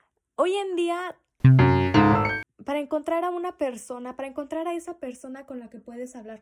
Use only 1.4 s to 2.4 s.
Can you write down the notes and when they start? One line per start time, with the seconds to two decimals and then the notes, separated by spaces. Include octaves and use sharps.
1.44 C3
1.59 F#2
1.94 C#2 G#2 A3
2.11 G#1 E6
2.25 G6 C#7